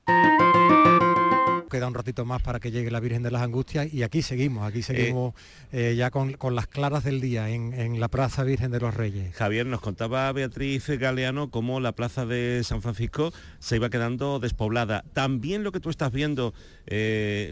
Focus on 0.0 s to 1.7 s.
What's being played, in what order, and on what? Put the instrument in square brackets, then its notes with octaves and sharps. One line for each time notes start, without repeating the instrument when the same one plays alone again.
[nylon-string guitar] F3 [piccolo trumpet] A#5
[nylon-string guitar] D#4
[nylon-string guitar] F3 [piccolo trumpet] C6
[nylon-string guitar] F3
[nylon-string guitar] D#4 [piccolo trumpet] D6
[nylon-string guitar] F3
[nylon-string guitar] F3 [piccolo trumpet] C6
[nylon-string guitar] F3
C4
F3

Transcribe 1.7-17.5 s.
queda un ratito más para que llegue la Virgen de las Angustias y aquí seguimos, aquí seguimos eh, eh, ya con, con, las claras del día en, en, la Plaza Virgen de los Reyes. Javier, nos contaba Beatriz Galeano cómo la Plaza de San Francisco se iba quedando despoblada. También lo que tú estás viendo, eh,